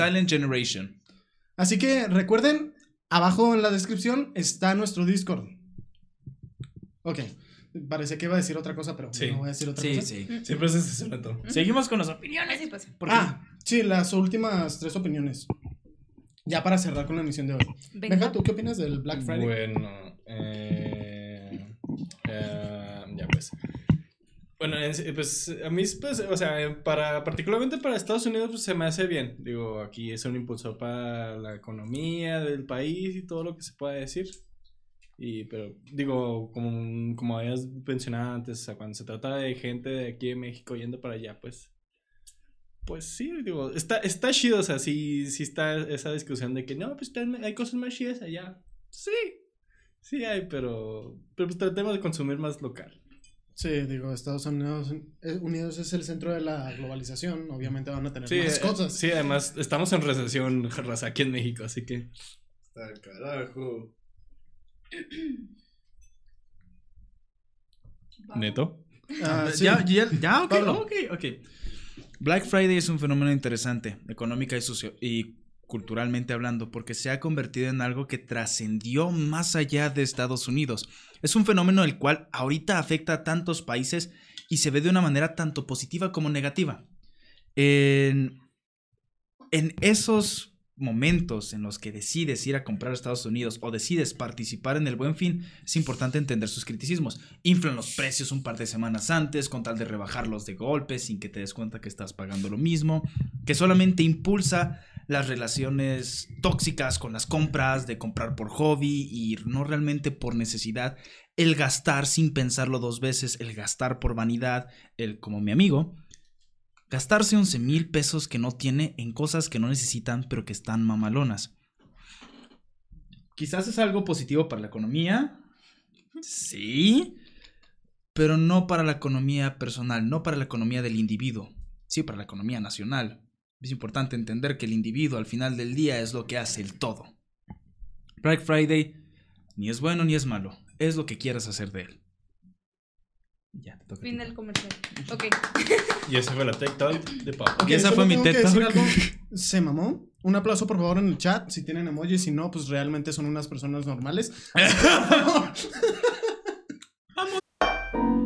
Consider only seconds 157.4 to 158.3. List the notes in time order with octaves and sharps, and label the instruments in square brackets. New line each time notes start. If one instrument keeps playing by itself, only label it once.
[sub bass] F1 [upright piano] E5 [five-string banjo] G5
[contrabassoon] F#1 [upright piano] A#3 B3 A#5